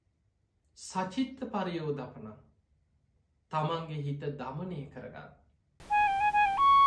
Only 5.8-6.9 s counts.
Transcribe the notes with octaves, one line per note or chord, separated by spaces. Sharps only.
G#5
G5
G#5
G#5
G5
C#6